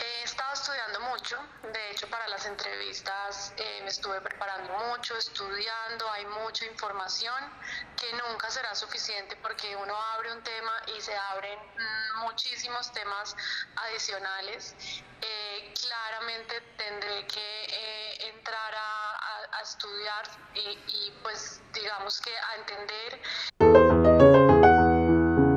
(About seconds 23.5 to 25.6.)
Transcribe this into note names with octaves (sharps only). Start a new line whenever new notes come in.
E2 A4
C5
E2
D#5
C#3 C#5
C5
E2 G#4
F#5
E2
E3
C#3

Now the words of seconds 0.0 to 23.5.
Estado estudiando mucho, de hecho para las entrevistas me estuve preparando mucho, estudiando, hay mucha información que nunca será suficiente porque uno abre un tema y se abren muchísimos temas adicionales. Eh, claramente tendré que eh, entrar estudiar y, pues digamos que a entender.